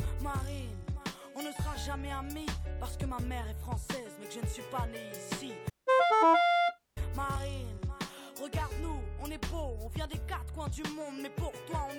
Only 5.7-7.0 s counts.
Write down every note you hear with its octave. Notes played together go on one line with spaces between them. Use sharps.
C5
F5
A4
E4
F5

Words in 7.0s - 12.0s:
Marine. Regarde-nous, on est beau, on vient des quatre coins du monde, mais pour toi on